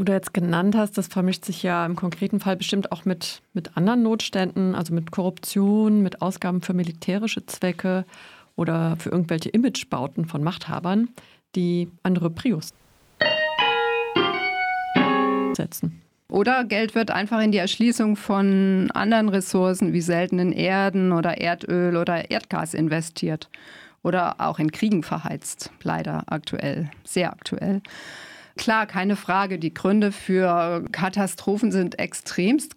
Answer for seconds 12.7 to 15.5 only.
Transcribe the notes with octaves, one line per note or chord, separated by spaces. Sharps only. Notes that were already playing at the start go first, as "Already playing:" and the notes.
D#5 A#5
A#4 G#5 B5
F4 G4
F#5
G3 C4 G#4 C#5 C#6